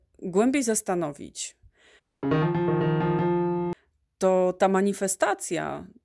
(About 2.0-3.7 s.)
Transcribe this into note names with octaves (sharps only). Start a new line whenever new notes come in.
C#3
D#3
F3
F3
D#3
D#3
F3
F3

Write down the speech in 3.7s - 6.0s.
to ta manifestacja